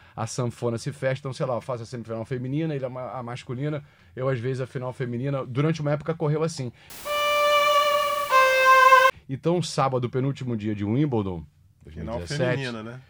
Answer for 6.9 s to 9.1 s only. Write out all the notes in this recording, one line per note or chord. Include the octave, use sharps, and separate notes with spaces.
D5
C5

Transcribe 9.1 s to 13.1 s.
Então sábado, penúltimo dia de Wimbledon, 2017, final feminina, né?